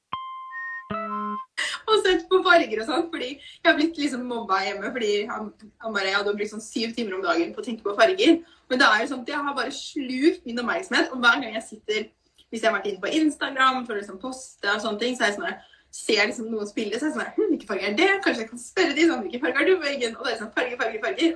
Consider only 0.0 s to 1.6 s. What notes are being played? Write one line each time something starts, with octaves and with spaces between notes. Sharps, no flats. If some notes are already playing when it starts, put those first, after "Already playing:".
C6
A#6
G#3 E5 E6
C6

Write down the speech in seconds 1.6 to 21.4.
og sett på farger og sånn. Fordi jeg har blitt liksom mobba hjemme fordi han, han bare jeg hadde brukt sånn syv timer om dagen på å tenke på farger. Men det er jo sånn at jeg har bare slukt min oppmerksomhet. Og hver gang jeg sitter hvis jeg har vært inne på Instagram for å liksom poste og sånne ting, så er jeg sånn ser liksom noen spille, så er jeg sånn hm, Hvilke farger er det? Kanskje jeg kan spørre de sånn, hvilke farger har du på veggen? Og det er sånn farger, farger, farger.